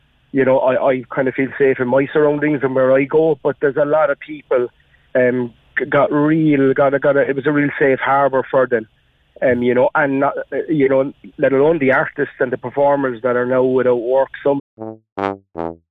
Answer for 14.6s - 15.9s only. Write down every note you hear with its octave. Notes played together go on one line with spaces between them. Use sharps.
A2
G2
E2